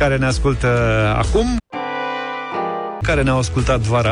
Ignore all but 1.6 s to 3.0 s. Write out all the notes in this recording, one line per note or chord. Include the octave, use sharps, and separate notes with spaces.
D3 C4 B4 D6
F3 G#3 G4 A#4 D5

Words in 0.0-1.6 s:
care ne ascultă acum,